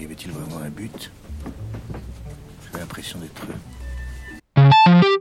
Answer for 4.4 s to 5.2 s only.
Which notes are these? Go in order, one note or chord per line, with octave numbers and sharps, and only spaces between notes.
C#3
A5
F3
G4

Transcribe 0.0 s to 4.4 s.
Y avait-il vraiment un but? L'impression d'être